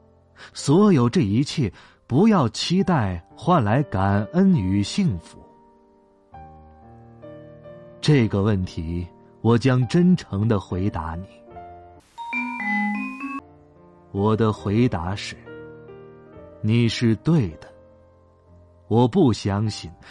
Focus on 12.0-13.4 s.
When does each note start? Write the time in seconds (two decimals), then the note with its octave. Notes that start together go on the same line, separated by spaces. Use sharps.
12.18 A#5
12.33 B3
12.60 G#3
12.95 C4
13.20 C#4